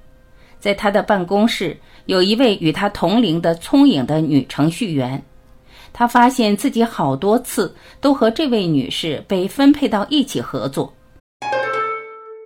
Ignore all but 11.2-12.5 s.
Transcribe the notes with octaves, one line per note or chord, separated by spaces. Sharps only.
G#5
C5
A4
A4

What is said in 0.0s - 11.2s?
在他的办公室，有一位与他同龄的聪颖的女程序员，他发现自己好多次都和这位女士被分配到一起合作，